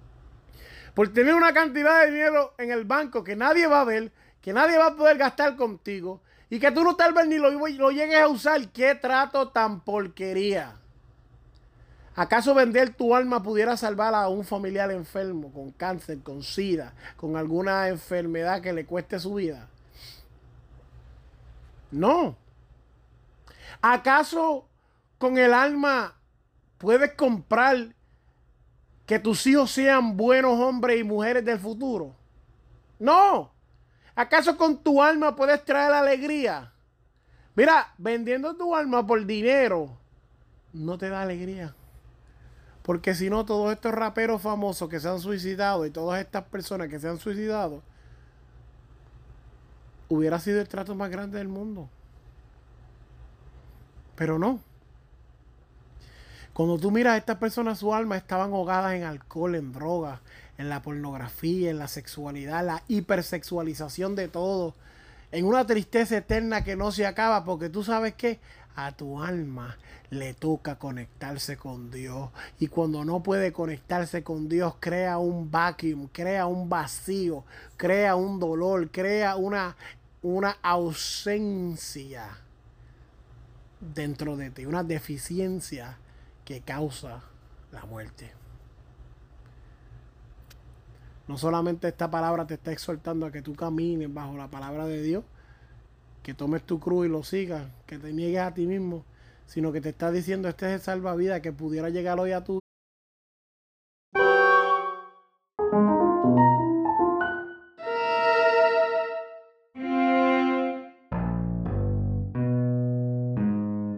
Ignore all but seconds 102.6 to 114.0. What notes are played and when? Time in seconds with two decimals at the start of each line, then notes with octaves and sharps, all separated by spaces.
104.15 F#3 G4 B4 G5 C#6
105.59 G#4
105.72 G#3
105.88 D#4
106.00 F4
106.24 B2
106.37 A#5
106.57 E4
106.85 A5
106.99 F4
107.21 F#6
107.84 A#4 E5
109.77 C4 F4
111.12 A#1
111.65 G1
112.35 B2
113.37 G#2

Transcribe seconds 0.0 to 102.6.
Por tener una cantidad de dinero en el banco que nadie va a ver, que nadie va a poder gastar contigo y que tú no tal vez ni lo, lo llegues a usar. ¿Qué trato tan porquería? ¿Acaso vender tu alma pudiera salvar a un familiar enfermo con cáncer, con sida, con alguna enfermedad que le cueste su vida? No. ¿Acaso con el alma puedes comprar que tus hijos sean buenos hombres y mujeres del futuro? No. ¿Acaso con tu alma puedes traer alegría? Mira, vendiendo tu alma por dinero no te da alegría. Porque si no, todos estos raperos famosos que se han suicidado y todas estas personas que se han suicidado, hubiera sido el trato más grande del mundo. Pero no. Cuando tú miras a estas personas, su alma estaban ahogadas en alcohol, en drogas, en la pornografía, en la sexualidad, la hipersexualización de todo, en una tristeza eterna que no se acaba, porque tú sabes que a tu alma le toca conectarse con Dios. Y cuando no puede conectarse con Dios, crea un vacuum, crea un vacío, crea un dolor, crea una, una ausencia dentro de ti, una deficiencia que causa la muerte. No solamente esta palabra te está exhortando a que tú camines bajo la palabra de Dios, que tomes tu cruz y lo sigas, que te niegues a ti mismo, sino que te está diciendo este es el salvavidas que pudiera llegar hoy a tu